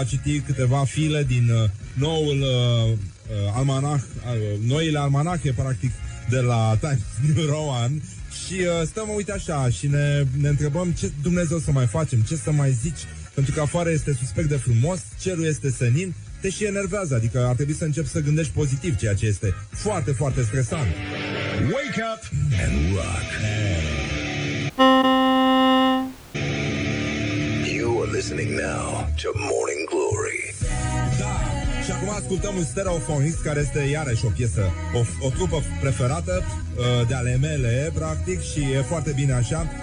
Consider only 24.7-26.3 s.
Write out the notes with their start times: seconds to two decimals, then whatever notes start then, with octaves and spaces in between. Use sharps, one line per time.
24.79 C4
25.03 C4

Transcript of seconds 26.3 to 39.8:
You are listening now to Morning Glory. Da. Și acum ascultăm un Stereophonics, care este iarăși o piesă, o, o trupă preferată uh, de ale mele, practic, și e foarte bine așa.